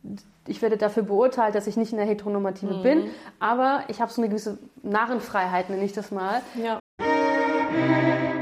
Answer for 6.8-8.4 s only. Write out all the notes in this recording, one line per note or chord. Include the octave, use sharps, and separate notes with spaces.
C#4 D#4 A#4
C3 D#4 E4